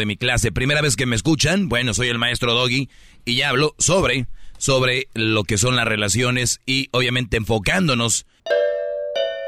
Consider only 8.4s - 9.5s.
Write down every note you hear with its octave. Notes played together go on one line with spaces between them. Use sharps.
E5
B4 D5
C#5 E5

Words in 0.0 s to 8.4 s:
mi clase. Primera vez que me escuchan, bueno, soy el maestro Doggy y ya hablo sobre, sobre lo que son las relaciones y obviamente enfocándonos